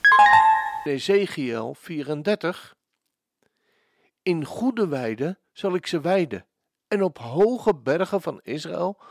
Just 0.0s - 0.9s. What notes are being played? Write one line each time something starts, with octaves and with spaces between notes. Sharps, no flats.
G#6
C6
G#5
A#6
A5